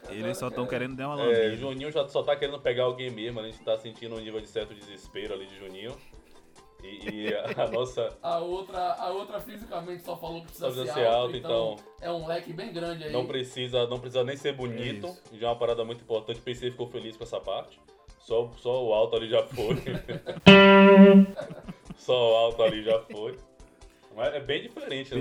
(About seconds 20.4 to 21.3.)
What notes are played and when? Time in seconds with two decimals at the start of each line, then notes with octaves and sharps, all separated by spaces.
20.47 G3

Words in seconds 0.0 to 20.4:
Eles só estão agora querendo dar uma É, lambida. Juninho já só tá querendo pegar alguém mesmo, a gente tá sentindo um nível de certo desespero ali de Juninho. E, e a, nossa. A outra, a outra fisicamente só falou que precisa, Precisa ser, ser alto, alto, então, então- é um leque bem grande aí. Não precisa, não precisa nem ser bonito. É já é uma parada muito importante. O PC ficou feliz com essa parte. Só, só o alto ali já foi.